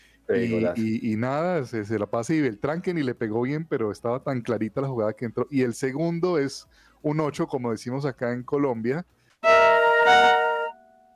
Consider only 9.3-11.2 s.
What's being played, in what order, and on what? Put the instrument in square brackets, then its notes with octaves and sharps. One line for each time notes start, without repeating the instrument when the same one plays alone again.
[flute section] A#4 D#5 A#5 [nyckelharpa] E5
[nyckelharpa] F#5